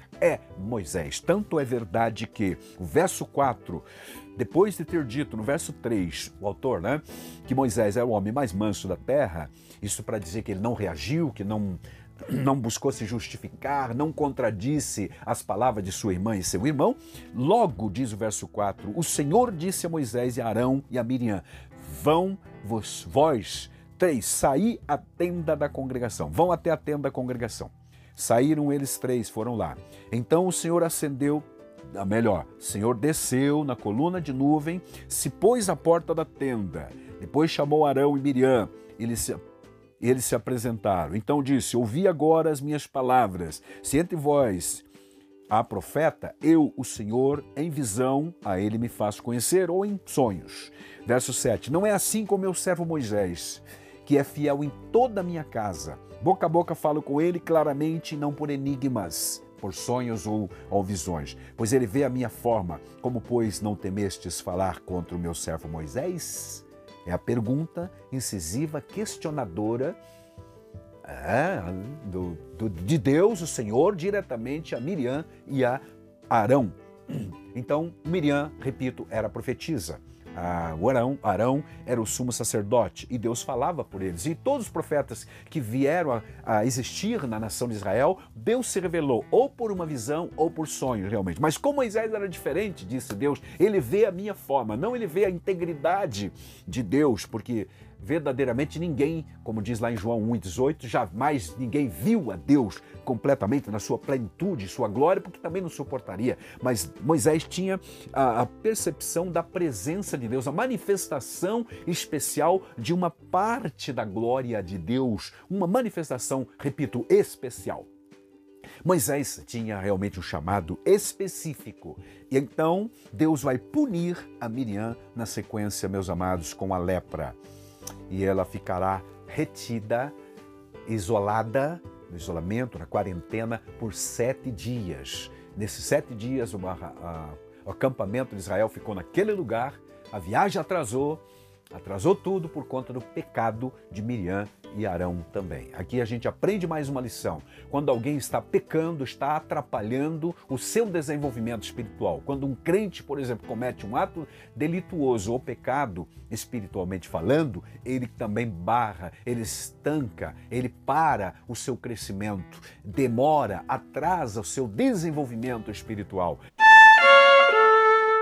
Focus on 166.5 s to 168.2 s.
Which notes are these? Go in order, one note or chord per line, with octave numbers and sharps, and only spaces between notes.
A5
C#5 F5
A4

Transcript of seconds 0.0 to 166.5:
é Moisés. Tanto é verdade que o verso 4 depois de ter dito no verso 3, o autor, né, que Moisés é o homem mais manso da terra, isso para dizer que ele não que não não buscou se justificar, não contradisse as palavras de sua irmã e seu irmão. Logo, diz o verso 4, o Senhor disse a Moisés e a Arão e a Miriam: Vão vos, vós três, saí à tenda da congregação. Vão até a tenda da congregação. Saíram eles três, foram lá. Então o Senhor acendeu melhor, o Senhor desceu na coluna de nuvem, se pôs à porta da tenda, depois chamou Arão e Miriam, eles se, eles se apresentaram. Então disse: Ouvi agora as minhas palavras, se entre vós há profeta, eu, o Senhor, em visão, a ele me faço conhecer, ou em sonhos. Verso 7: Não é assim como meu servo Moisés, que é fiel em toda a minha casa. Boca a boca falo com ele claramente, não por enigmas por sonhos ou, ou visões, pois ele vê a minha forma. Como, pois, não temestes falar contra o meu servo Moisés? É a pergunta incisiva, questionadora é, do, do, de Deus, o Senhor, diretamente a Miriam e a Arão. Então, Miriam, repito, era profetisa ah, o Arão, Arão era o sumo sacerdote e Deus falava por eles. E todos os profetas que vieram a, a, existir na nação de Israel, Deus se revelou ou por uma visão ou por sonho, realmente. Mas como Moisés era diferente, disse Deus, ele vê a minha forma, não ele vê a integridade de Deus, porque verdadeiramente ninguém, como diz lá em João 1,18, jamais ninguém viu a Deus completamente na sua plenitude, sua glória, porque também não suportaria. Mas Moisés tinha a, a percepção da presença de Deus, a manifestação especial de uma parte da glória de Deus, uma manifestação, repito, especial. Moisés tinha realmente um chamado específico. E então Deus vai punir a Miriam na sequência, meus amados, com a lepra e ela ficará retida, isolada, no isolamento, na quarentena, por sete dias. Nesses sete dias, o, a, o acampamento de Israel ficou naquele lugar, a viagem atrasou, atrasou tudo por conta do pecado de Miriam e Arão também. Aqui a gente aprende mais uma lição. Quando alguém está pecando, está atrapalhando o seu desenvolvimento espiritual. Quando um crente, por exemplo, comete um ato delituoso ou pecado, espiritualmente falando, ele também barra, ele estanca, ele para o seu crescimento, demora, atrasa o seu desenvolvimento espiritual.